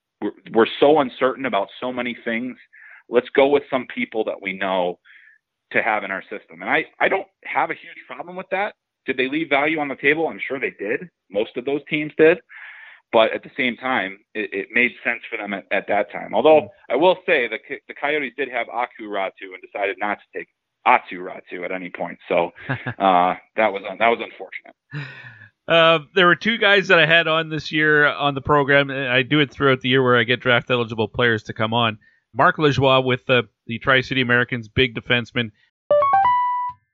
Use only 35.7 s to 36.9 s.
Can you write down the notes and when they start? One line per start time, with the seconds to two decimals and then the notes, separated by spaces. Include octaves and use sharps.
35.91 D5
36.02 C#6
36.13 G5
36.25 B5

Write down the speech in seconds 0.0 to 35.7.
we're, we're so uncertain about so many things. Let's go with some people that we know to have in our system. And I, I don't have a huge problem with that. Did they leave value on the table? I'm sure they did. Most of those teams did. But at the same time, it, it made sense for them at, at that time. Although mm-hmm. I will say the the Coyotes did have Aku Räty and decided not to take Aatu Räty at any point. So uh, that was that was unfortunate. Uh, there were two guys that I had on this year on the program. I do it throughout the year where I get draft eligible players to come on. Marc Lajoie with the, the Tri City Americans, big defenseman,